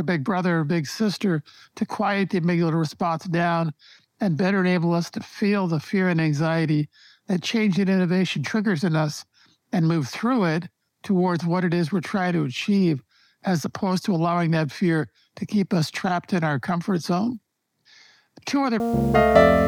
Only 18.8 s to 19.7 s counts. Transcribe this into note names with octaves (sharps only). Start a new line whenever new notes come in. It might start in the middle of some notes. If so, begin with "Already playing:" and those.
Already playing: A#3
C#2
A3 D#5 F5
F2 D5 E5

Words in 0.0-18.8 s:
big brother or big sister to quiet the amygdala response down and better enable us to feel the fear and anxiety that change and innovation triggers in us and move through it towards what it is we're trying to achieve, as opposed to allowing that fear to keep us trapped in our comfort zone. Two other